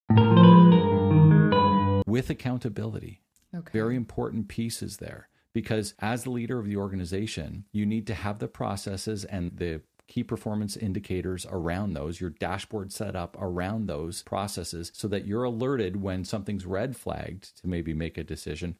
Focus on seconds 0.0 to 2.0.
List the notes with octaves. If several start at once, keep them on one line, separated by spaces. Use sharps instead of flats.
A2
A#4
F3
C5
B4
G#3
G2 A#4
G2
D#3
G#3
G2 B4
G2